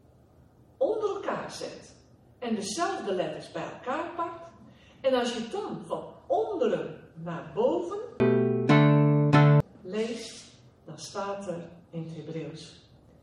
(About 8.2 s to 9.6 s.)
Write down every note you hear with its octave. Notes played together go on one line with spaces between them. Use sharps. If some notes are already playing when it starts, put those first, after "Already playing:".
Already playing: B2 A3 G4 B4
D3 A3 D4 A4
D3 A3 D4 A4